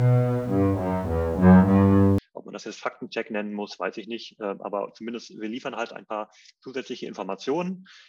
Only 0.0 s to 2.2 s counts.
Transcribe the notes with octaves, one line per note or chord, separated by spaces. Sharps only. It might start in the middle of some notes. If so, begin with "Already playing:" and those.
Already playing: B2
G2
F#2
E2
F#2
G2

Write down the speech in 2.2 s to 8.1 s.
Ob man das jetzt Faktencheck nennen muss, weiß ich nicht. Äh, aber zumindest wir liefern halt ein paar zusätzliche Informationen,